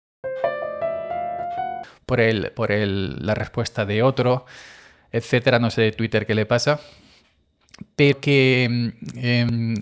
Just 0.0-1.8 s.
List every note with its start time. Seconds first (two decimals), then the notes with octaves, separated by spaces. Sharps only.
0.24 C5
0.44 D5
0.62 D#5
0.81 E5
1.10 F5
1.39 F5
1.58 F#5